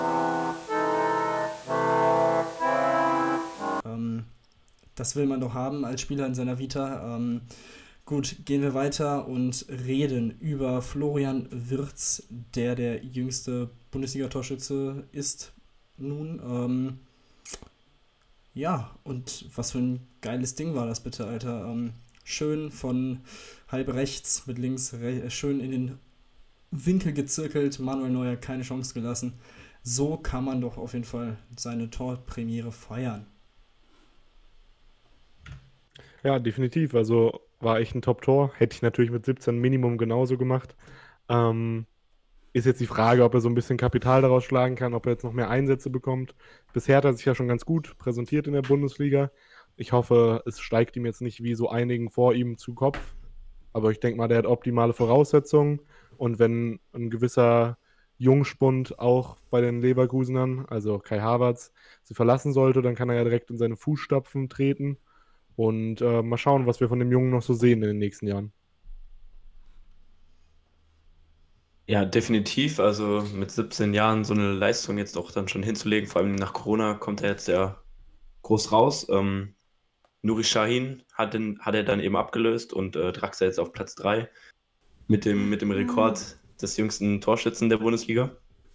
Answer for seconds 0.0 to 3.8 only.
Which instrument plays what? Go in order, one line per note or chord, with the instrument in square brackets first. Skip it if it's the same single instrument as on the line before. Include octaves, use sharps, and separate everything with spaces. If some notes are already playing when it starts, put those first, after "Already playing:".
Already playing: [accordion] E2 C3 E3
C3 E3 G#3 D#4 A4
C3 E3 A3
C#3 E3 C4 E4
F#2 D#3 G#3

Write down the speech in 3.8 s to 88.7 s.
Ähm, das will man doch haben als Spieler in seiner Vita. Ähm, gut, gehen wir weiter und reden über Florian Wirz, der der jüngste Bundesliga-Torschütze ist nun. Ähm, Ja, und was für ein geiles Ding war das bitte, Alter. Ähm, schön von halb rechts mit links, re schön in den Winkel gezirkelt, Manuel Neuer keine Chance gelassen. So kann man doch auf jeden Fall seine Torpremiere feiern. Ja, definitiv. Also war echt ein Top-Tor. Hätte ich natürlich mit 17 Minimum genauso gemacht. Ähm, ist jetzt die Frage, ob er so ein bisschen Kapital daraus schlagen kann, ob er jetzt noch mehr Einsätze bekommt. Bisher hat er sich ja schon ganz gut präsentiert in der Bundesliga. Ich hoffe, es steigt ihm jetzt nicht wie so einigen vor ihm zu Kopf. Aber ich denke mal, der hat optimale Voraussetzungen. Und wenn ein gewisser Jungspund auch bei den Leverkusenern, also Kai Havertz, sie verlassen sollte, dann kann er ja direkt in seine Fußstapfen treten. Und äh, mal schauen, was wir von dem Jungen noch so sehen in den nächsten Jahren. Ja, definitiv. Also mit 17 Jahren so eine Leistung jetzt auch dann schon hinzulegen, vor allem nach Corona kommt er jetzt ja groß raus. Ähm, Nuri Sahin hat, den, hat er dann eben abgelöst und äh, Draxler jetzt auf Platz 3 mit dem, mit dem Rekord des jüngsten Torschützen der Bundesliga.